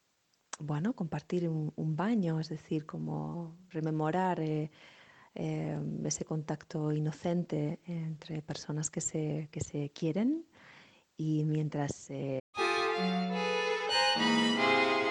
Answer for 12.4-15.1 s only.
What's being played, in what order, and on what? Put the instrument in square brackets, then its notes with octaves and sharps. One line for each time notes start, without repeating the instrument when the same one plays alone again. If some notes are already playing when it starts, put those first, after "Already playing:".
[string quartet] F4 G4 A4 G#5 D#6
F#3 F5
G#4 A4 B4
C5 G#5 A#5 F#6 G6
G#2 E3 A#3 D#4 B5
C3 E4 G#4 F5 C6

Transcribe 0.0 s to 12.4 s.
bueno compartir un, baño, es decir, como rememorar eh, eh, ese contacto inocente entre personas que se, que se quieren y mientras